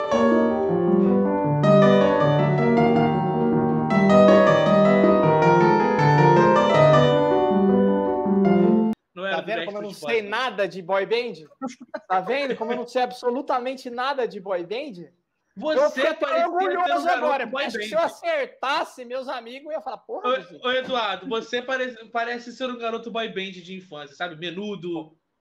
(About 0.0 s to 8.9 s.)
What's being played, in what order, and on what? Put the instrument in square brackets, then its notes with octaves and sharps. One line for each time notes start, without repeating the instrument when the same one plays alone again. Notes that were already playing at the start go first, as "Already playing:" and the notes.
Already playing: [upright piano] A4 D5
[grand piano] A#3 [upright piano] C#5
[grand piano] D#4
G4
F3
G3
B3
D4
D3
[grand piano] G3 [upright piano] D#5
[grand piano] B3 [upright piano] D5
[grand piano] D4 [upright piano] C#5
[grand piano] D3 [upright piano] D5
[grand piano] F#3 [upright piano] E5
[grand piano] A#3 [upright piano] E5
[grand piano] D#3 [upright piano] F5
[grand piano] D#3 [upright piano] F5
[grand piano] F#3
A#3
D#3
D#3
[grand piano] G3 [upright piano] E5
[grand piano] B3 [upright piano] D#5
[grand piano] D#4 [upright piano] C#5
[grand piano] D#3 [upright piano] D5
[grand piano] G3 [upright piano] D#5
[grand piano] B3 [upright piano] E5
[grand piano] D#4 [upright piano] D#5
[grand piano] D#3 [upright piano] A#4
[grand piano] F3 [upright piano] A#4
[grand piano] G#3 [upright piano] A4
[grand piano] B3 [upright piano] G#4
[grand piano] D3 [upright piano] A4
[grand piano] F3 [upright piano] A#4
[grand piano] G#3 [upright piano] C5
[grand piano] B3 [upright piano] D5
[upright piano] E5
[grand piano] D3 [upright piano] D#5
[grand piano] B3 [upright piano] D5
[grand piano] D4
F#4
G3
B3
D4
F#4
G3
[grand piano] F3 [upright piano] F5
[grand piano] A3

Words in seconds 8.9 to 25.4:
Não tá vendo como eu não sei nada de boy band? Tá vendo como eu não sei absolutamente nada de boy band? Você eu fiquei orgulhoso agora. Acho que se eu acertasse, meus amigos iam falar, porra. Ô, ô, Eduardo, você parece, parece ser um garoto boy band de infância, sabe? Menudo,